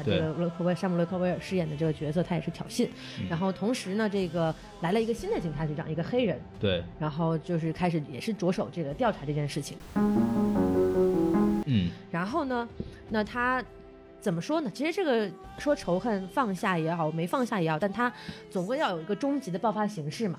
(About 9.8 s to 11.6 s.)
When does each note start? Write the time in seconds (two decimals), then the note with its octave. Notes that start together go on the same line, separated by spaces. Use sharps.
9.96 G#3
10.16 A#2
10.36 G#3
10.55 F#2
10.75 F#3
10.95 F#3
11.14 E3
11.34 G#3